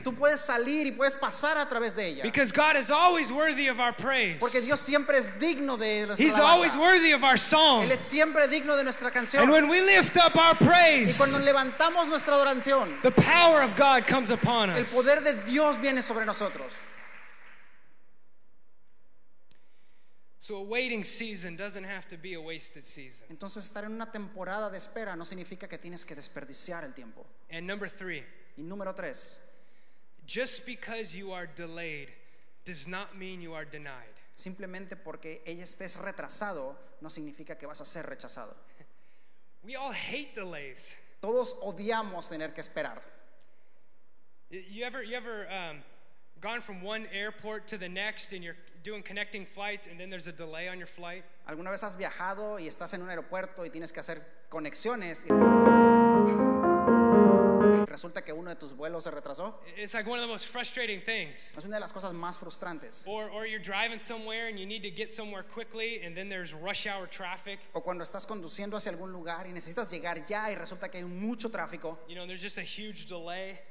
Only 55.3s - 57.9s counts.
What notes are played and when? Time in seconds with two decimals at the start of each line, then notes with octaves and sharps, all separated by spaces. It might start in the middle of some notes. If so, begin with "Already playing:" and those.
Already playing: G#3 C4 E4
55.41 A#3
55.66 A#3
56.14 G#3
56.39 C4
56.63 F4
56.87 A#3
57.12 G#3
57.25 G3
57.36 G#3
57.60 G#3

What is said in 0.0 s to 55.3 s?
tú puedes salir y puedes pasar a través de ella. Because God is always worthy of our praise. Porque Dios siempre es digno de nuestra He's alabanza. always worthy of our song. Él es siempre digno de nuestra canción. And when we lift up our Y praise, cuando levantamos nuestra adoración, the power of God comes upon el us. poder de Dios viene sobre nosotros. So a waiting season doesn't have to be a wasted season. Entonces estar en una temporada de espera no significa que tienes que desperdiciar el tiempo. And number three, Y número tres, just because you are delayed does not mean you are denied. simplemente porque ella estés retrasado no significa que vas a ser rechazado. We all hate delays. Todos odiamos tener que esperar. You ever, you ever um, gone from one airport to the next and you're doing connecting flights and then there's a delay on your flight? ¿Alguna vez has viajado y estás en un aeropuerto y tienes que hacer conexiones y